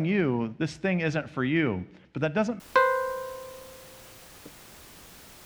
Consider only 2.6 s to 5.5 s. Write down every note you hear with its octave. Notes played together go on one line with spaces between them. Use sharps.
B4 C5